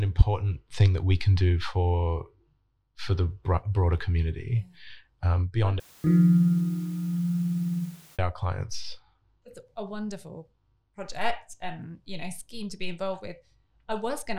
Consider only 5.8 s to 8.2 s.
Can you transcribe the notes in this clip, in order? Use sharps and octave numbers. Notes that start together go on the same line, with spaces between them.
D#3 F3